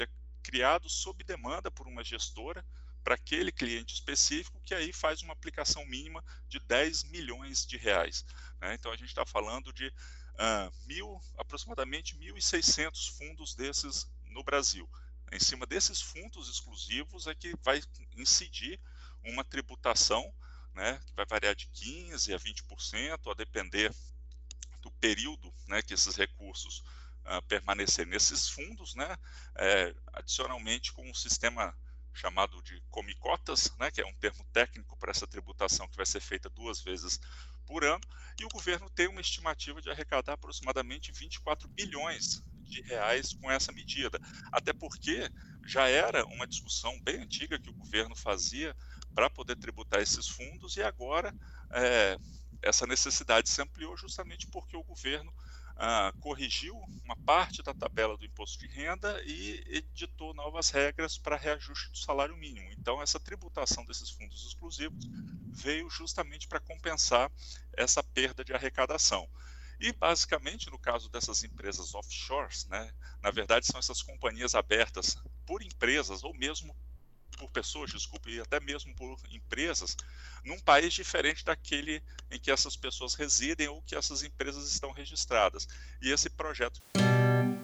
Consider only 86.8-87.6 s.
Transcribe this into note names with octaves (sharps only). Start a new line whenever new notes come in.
B2 G3